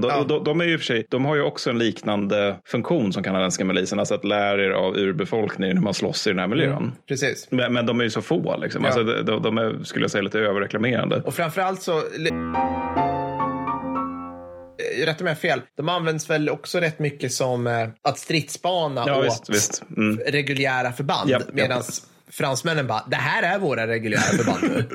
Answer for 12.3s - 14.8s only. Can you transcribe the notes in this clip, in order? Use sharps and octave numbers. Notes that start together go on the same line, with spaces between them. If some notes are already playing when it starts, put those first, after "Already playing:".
Already playing: E2
F2 G5 A#5
C#3 F5 A5
F2 A5 C#6
A#5 D6
F2
C#6 E6